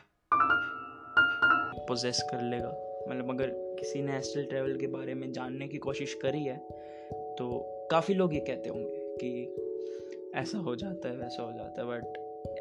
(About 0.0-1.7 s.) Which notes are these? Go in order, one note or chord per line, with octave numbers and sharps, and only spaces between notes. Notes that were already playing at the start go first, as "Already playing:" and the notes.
D6
E6
F6
F6
F6
E6